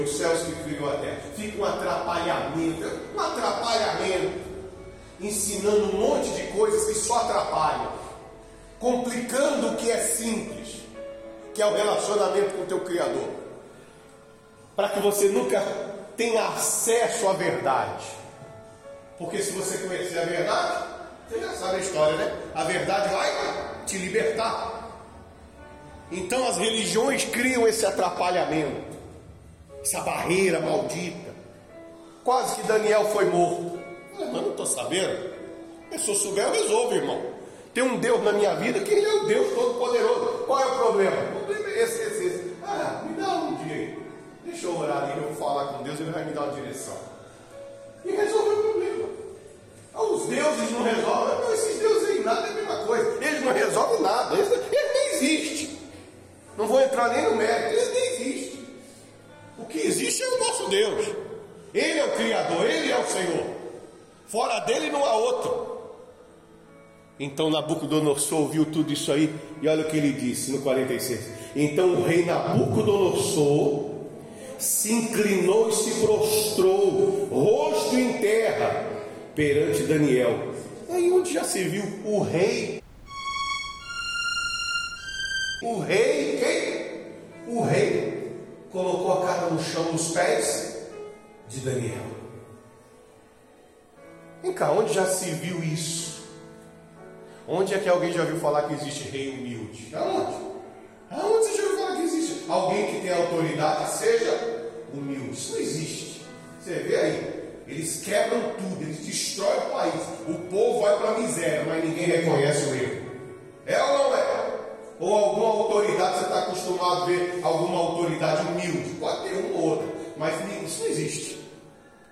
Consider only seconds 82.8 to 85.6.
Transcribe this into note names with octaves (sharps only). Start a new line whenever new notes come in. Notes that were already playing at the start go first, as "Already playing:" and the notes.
C#6
F6
G6